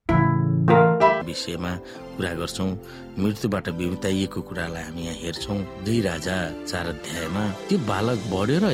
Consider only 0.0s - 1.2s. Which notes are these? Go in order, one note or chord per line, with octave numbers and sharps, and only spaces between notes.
A2 C#3 E3 E4
A3 F4 A#4
G4 E5 B5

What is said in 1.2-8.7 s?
विषयमा कुरा गर्छौँ। मृत्युबाट बिउताइएको कुरालाई हामी यहाँ हेर्छौँ। दुई राजा चार अध्यायमा त्यो बालक बढ्यो र